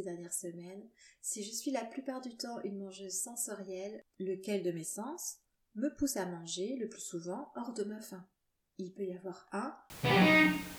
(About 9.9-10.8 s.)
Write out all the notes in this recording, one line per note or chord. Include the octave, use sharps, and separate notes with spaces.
B3
G4
F#3
D#4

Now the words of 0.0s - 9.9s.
dernières semaines, si je suis la plupart du temps une mangeuse sensorielle, lequel de mes sens me pousse à manger le plus souvent hors de ma faim? Il peut y avoir un